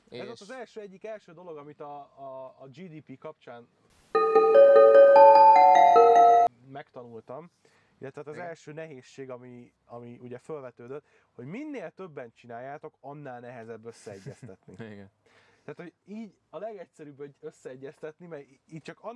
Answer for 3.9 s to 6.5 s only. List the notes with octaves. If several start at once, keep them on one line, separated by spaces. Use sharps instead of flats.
A4
A4
C#5
A4
C#5
A5
A5
F#5
F5
A#4
F5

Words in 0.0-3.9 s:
Ez és az első egyik első dolog, amit a, a, a GDP kapcsán